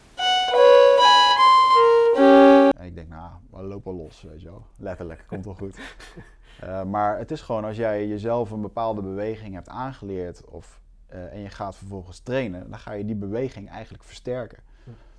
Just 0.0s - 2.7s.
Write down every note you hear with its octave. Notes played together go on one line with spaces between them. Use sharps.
F#5
B4 C#5
G#5 B5
C6
A#4
C#4 G4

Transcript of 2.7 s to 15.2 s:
En ik denk, nou, we lopen wel los, weet je wel. Letterlijk, komt wel goed. Eh, maar het is gewoon als jij jezelf een bepaalde beweging hebt aangeleerd of, eh, en je gaat vervolgens trainen, dan ga je die beweging eigenlijk versterken.